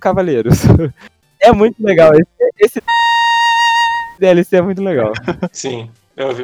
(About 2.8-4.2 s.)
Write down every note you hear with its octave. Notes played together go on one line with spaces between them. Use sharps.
A#5